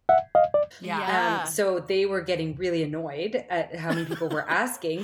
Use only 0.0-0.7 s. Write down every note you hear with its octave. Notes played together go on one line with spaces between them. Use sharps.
E5 F#5
D#5 F5
D5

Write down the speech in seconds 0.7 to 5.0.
Yeah. Yeah. Um, so they were getting really annoyed at how many people were asking.